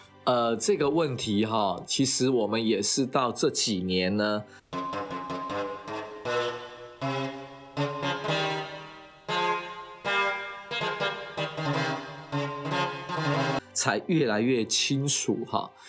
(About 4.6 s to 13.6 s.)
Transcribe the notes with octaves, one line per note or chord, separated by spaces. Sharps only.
F2
G2
F2
F2
G2
G#2
A#2
C3
C#3
C#3 F3
G#3
D#3 G3
F3 G#3
G3 A#3
A#3
F3 G#3
G3 A#3
D#3 G3
D#3
C#3
C3 D#3
C#3
D#3
C#3 F3
F3
D#3
C#3
C3 D#3